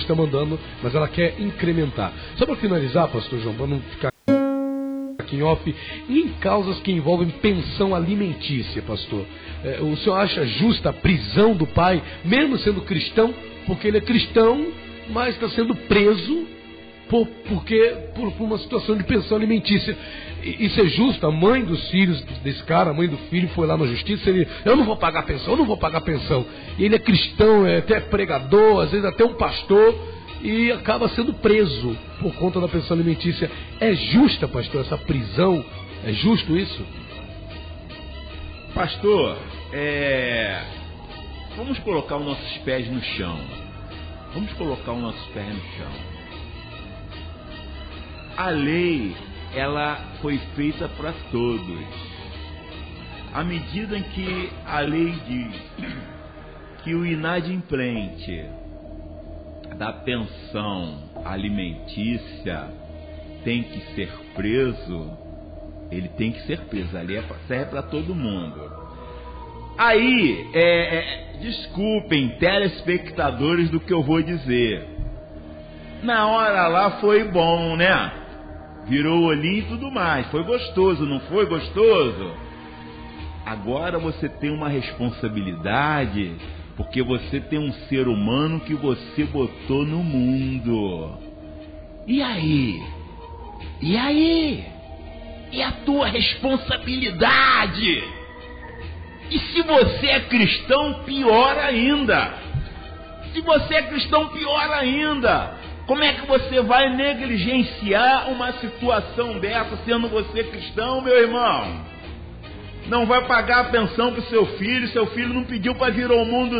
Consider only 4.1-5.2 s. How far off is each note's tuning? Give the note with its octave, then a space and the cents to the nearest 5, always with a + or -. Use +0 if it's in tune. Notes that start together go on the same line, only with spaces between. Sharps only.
C#4 -30